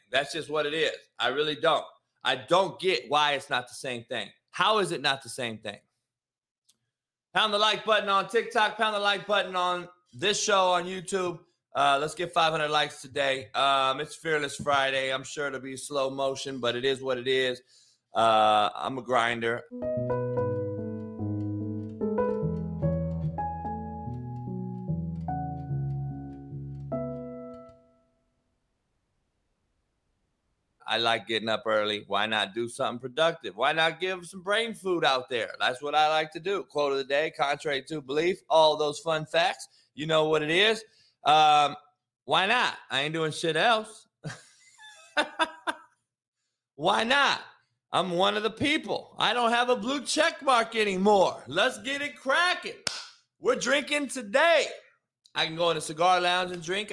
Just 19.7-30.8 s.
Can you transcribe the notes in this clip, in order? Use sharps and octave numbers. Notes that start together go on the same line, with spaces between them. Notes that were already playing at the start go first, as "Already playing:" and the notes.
Already playing: B3
D#5
B2
B4
G#2 B4
A3
G#2
A3
G#3 A4
B4
A4
E2
E2 C#5
E2
G#5
A3 G#5
B2
F#3
E2
C#3 F#5
C#2
C#3
C#2
B3 E5